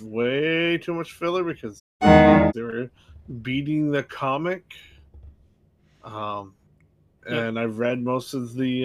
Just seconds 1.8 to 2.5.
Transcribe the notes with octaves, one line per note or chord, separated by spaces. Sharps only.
E2 D#3 G#3 F#5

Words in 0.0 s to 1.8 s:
way too much filler because